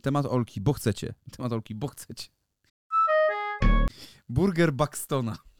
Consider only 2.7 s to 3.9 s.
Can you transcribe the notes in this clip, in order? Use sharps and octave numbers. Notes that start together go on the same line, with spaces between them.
E6
D#5
G#4
D1 C#5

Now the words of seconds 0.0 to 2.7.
Temat Olki, bo chcecie. Temat Olki, bo chcecie.